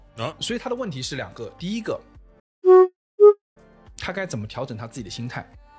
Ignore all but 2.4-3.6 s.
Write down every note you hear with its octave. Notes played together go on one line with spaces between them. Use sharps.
F#4
G#4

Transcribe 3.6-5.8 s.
他该怎么调整他自己的心态；